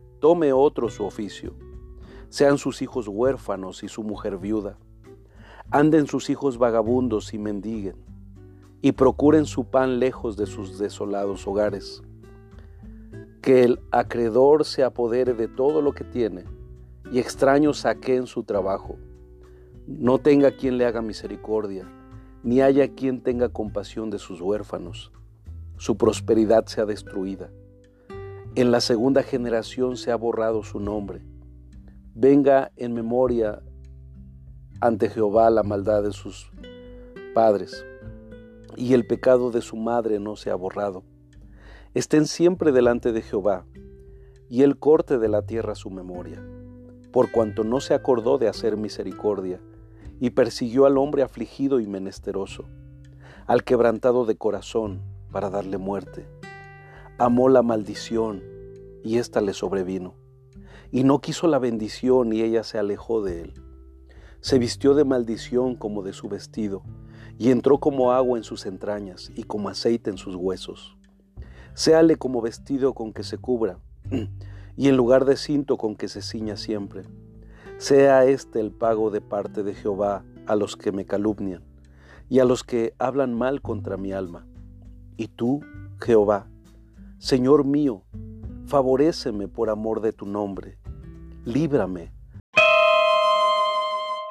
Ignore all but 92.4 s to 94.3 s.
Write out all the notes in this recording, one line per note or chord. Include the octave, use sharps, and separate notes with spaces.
D#5 E5 C6